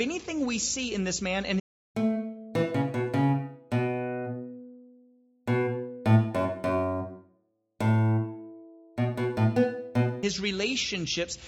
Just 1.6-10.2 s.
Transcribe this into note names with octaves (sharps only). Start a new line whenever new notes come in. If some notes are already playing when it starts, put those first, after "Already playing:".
A3
E3
C#3
B2
C#3
B2
B2
A2
F#2
F#2
A2
B2
B2
A2
B3
B2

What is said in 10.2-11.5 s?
his relationships,